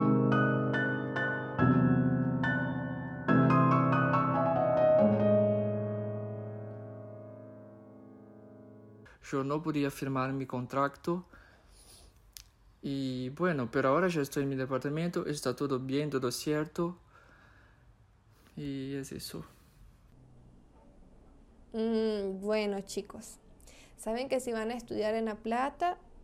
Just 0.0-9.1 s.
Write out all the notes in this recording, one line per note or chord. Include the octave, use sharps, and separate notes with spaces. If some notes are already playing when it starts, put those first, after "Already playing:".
Already playing: C3 D#3 G#3 C#6 E6
D#6 F#6
F#6 A6
F#6 A6
E2 C3 F#3 E6 G#6
F#6 A6
C3 E3 A3 E6 G#6
C6 D#6
C#6 E6
D#6 F#6
C#6 E6
E5 G#5
G#5
D#5 F#5
D#5
A2 G#3 C#5
D#5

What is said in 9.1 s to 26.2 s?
Yo no podía firmar mi contrato. Y bueno, pero ahora ya estoy en mi departamento, está todo bien, todo cierto. Y es eso. Mm, bueno, chicos, saben que si van a estudiar en La Plata,